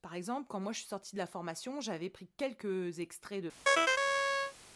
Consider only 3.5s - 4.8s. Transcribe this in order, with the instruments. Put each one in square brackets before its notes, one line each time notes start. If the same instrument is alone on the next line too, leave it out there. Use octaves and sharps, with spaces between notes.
[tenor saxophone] C#5
E4
C5
C#5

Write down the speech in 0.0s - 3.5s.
Par exemple, quand moi je suis sortie de la formation, j'avais pris quelques extraits de